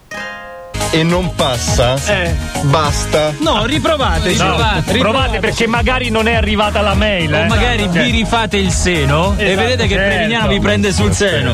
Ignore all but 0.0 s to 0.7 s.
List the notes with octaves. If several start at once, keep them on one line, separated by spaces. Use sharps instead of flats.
C5 D#5 F5 G#5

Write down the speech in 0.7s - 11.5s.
e non passa, Eh. basta. No, riprovate. No, riprovate. provate perché magari non è arrivata la mail. O eh. magari Cioè, vi rifate il seno e Esatto, vedete che certo. Prevignano vi prende sul seno.